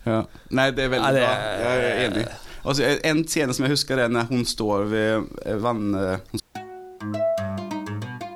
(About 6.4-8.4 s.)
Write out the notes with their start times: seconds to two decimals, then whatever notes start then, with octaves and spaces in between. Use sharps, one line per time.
6.55 F#4
7.00 G#2
7.14 E5
7.38 G2
7.58 F4
7.71 D#4
7.86 G#2
8.02 B2
8.21 F4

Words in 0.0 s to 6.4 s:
Ja. Nei, det er veldig Ja, det bra. Jeg er enig. Altså, en scene som jeg husker, er når hun står ved eh, vann eh, Hun